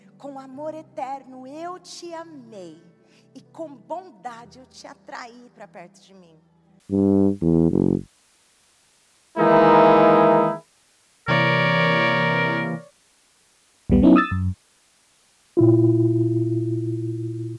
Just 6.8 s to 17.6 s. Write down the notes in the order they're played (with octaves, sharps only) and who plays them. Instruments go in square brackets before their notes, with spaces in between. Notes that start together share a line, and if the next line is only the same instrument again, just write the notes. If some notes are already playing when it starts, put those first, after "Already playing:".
[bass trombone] G2
E2
F#1
[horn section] D#3 E3 G#3 A#3 D#4 E4
[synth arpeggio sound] C3 E3 A#3 [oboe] A#4 [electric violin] C#5 D5
[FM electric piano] A#1 D#2 G3 B3
F#3 B3 C#4 D#4 E4
D#6 E6 A6
F#2
[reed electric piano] A#2 E4 F4